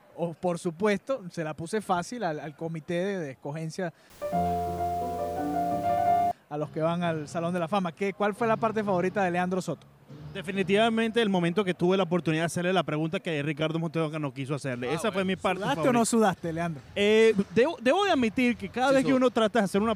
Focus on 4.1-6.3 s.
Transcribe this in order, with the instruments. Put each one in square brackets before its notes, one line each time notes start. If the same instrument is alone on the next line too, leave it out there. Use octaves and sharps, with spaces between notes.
[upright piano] D5
F2 F5
F3
F5
B3
D5
D4 F#5
F5
G#2 D5
F5
D5
F#5
G#3 F5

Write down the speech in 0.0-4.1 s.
o- por supuesto, se la puse fácil al, al comité de, de escogencia